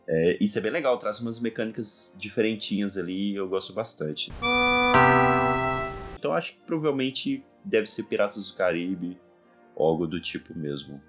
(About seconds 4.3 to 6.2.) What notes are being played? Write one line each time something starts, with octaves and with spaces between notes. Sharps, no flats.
B3 D6
C3 G4 E5